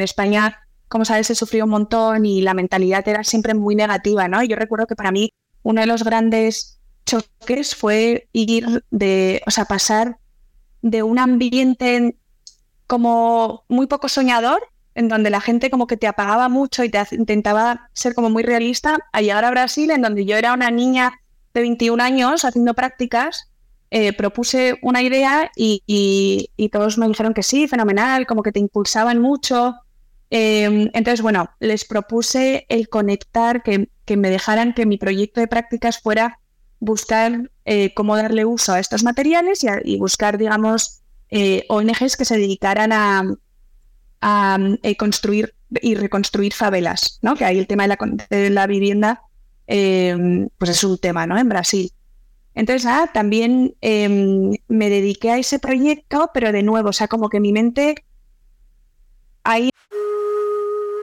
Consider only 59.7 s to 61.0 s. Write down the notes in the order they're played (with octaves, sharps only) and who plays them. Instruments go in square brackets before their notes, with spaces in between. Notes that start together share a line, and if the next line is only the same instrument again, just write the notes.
[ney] G#4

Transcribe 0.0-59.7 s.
en España, como sabes, se sufrió un montón y la mentalidad era siempre muy negativa, ¿no? Yo recuerdo que para mí uno de los grandes choques fue ir de, o sea, pasar de un ambiente como muy poco soñador, en donde la gente como que te apagaba mucho y te intentaba ser como muy realista, a llegar a Brasil, en donde yo era una niña de 21 años haciendo prácticas eh, propuse una idea y, todos me dijeron que sí, fenomenal, como que te impulsaban mucho. Em, entonces, bueno, les propuse el conectar, que, me dejaran que mi proyecto de prácticas fuera buscar eh, cómo darle uso a estos materiales y, buscar, digamos, eh, ONGs que se dedicaran a, a construir y reconstruir favelas, ¿no? Que ahí el tema de la, de la vivienda, em, pues es un tema, ¿no? En Brasil. Entonces, ah, también em, me dediqué a ese proyecto, pero de nuevo, o sea, como que mi mente ahí